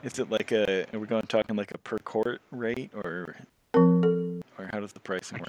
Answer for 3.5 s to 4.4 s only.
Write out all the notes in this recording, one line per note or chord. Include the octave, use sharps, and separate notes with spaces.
F3 C4 A#4
A4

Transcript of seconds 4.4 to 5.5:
or how does the pricing I work?